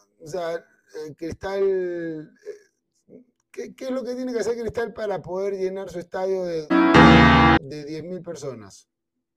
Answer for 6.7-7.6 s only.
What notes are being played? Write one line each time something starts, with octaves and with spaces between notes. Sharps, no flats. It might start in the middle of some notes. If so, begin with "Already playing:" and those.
Already playing: F#3 B3 C#4 D#4 E4
D#2 C#3 E3